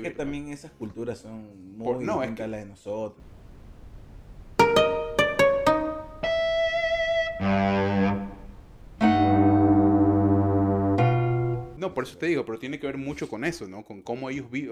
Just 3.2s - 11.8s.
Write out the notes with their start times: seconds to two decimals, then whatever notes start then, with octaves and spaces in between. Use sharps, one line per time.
4.59 A#4
4.76 D#5
5.19 D5
5.39 C#5
5.66 D#4
6.24 E5
7.41 G2
9.01 G2 A3 D#4 F#5
10.98 B2 F4